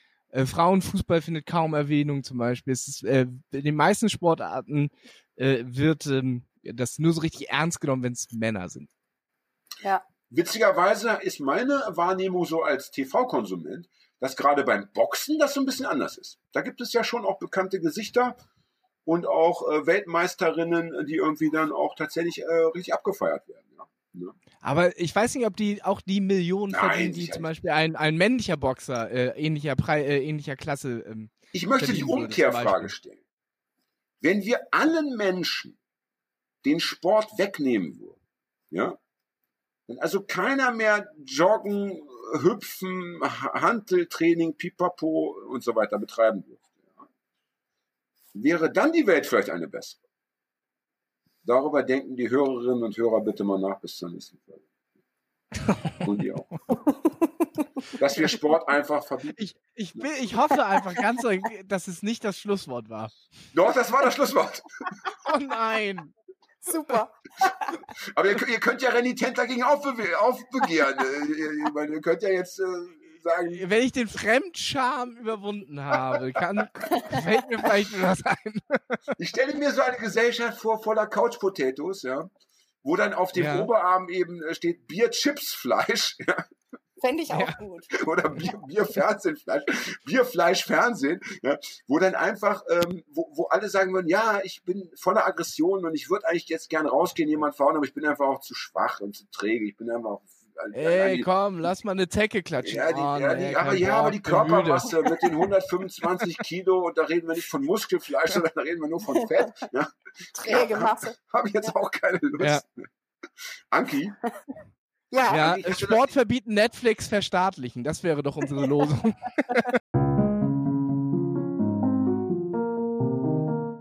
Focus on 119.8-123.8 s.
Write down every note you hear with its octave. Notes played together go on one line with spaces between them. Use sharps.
C#2
G#3
C#3
C#3
C#3
F3
C#4
G#2
C4
F#4
F3
A#3
A#3
C3
D#3
A#3